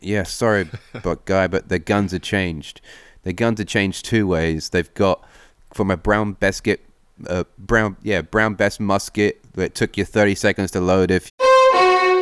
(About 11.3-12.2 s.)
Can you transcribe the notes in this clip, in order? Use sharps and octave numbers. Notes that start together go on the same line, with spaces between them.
C5
F#4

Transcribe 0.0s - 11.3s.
Yeah, sorry, but guy, but the guns are changed. The guns are changed two ways. They've got from a brown basket a uh, brown yeah Brown Bess musket that took you 30 seconds to load if